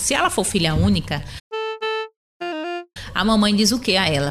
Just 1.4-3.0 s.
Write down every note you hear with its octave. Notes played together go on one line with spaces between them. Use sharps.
A4
A4
F4
D#4
F4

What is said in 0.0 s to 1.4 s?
Se ela for filha única,